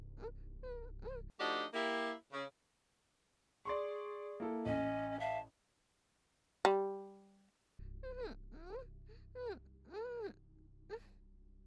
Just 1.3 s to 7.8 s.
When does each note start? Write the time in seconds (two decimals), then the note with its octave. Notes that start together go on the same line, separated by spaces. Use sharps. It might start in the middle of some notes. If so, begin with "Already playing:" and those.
1.39 F3 A3 D4 D#4 F#4 G4
1.74 A#3 E4 G4
2.32 C#3
3.65 G#4 D5 C6 C#6
4.40 A#3 E4 A4
4.66 A1 C#4 D#5
5.20 E5 F5 A5
6.65 G3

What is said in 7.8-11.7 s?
嗯嗯嗯嗯嗯，